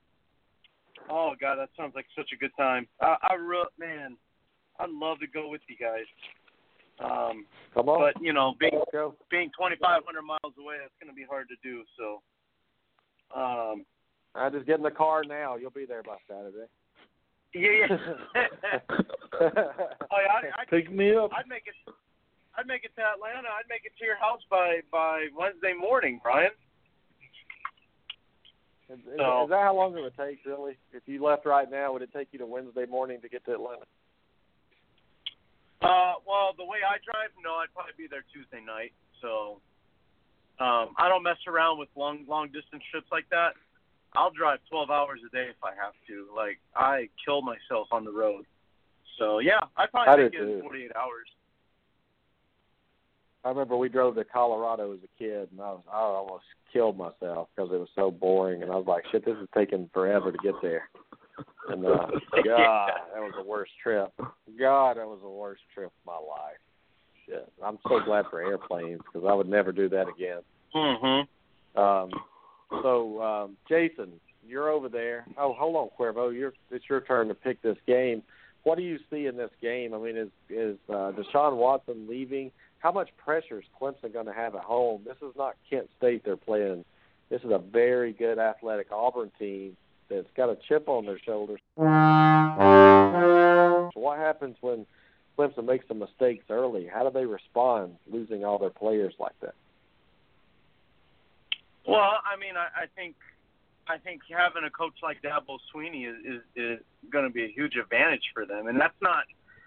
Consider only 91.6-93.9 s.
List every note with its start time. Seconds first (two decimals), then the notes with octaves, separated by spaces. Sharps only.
91.80 D#3
92.58 G2
93.13 F3